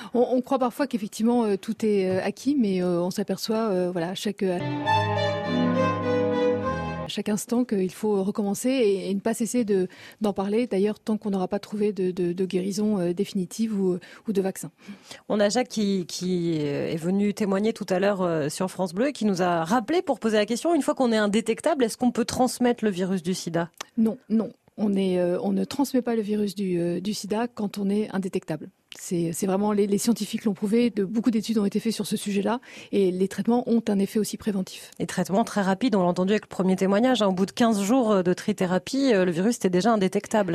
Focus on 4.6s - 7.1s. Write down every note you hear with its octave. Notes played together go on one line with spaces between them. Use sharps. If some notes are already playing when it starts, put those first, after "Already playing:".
Already playing: C3 F3 D4
G#2 E3 G#3 A5
D5
G#2 F3 G#3 B3 D4 D5
C5
G#2 G#3 B3 D4 B4
B4
E2 B2 G#3 C5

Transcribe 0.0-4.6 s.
on, on, croit parfois qu'effectivement tout est acquis, mais on s'aperçoit voilà à chaque à